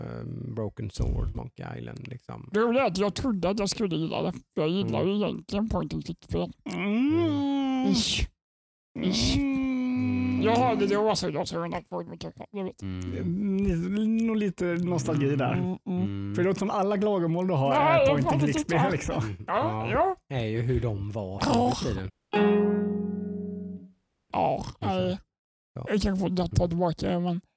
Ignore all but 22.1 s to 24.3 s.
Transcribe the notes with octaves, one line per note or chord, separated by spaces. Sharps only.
F#2 G#3 G#4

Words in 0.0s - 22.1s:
eh, Broken Sword, Monkey Island liksom. det roliga är att jag trodde att jag skulle gilla det. Jag gillar Mm. ju egentligen point and click-spel. Mm. Ish. Ish. Mm. Jag har det rosa glasögonen på kanske. Jag vet. Mm, Nog lite nostalgi där. Mm, mm. Mm. För det låter som alla klagomål du har är click-spel inte. liksom. Mm. Ja, Ja, ja. är ju hur de var förr i tiden.